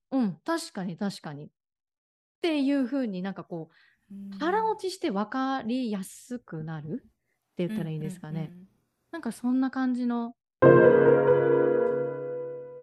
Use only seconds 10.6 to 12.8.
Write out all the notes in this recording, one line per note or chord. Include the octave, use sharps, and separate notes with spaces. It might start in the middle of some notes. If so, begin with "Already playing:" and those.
C#3 F3 A#3 D#4 C5
B4
A#4
B4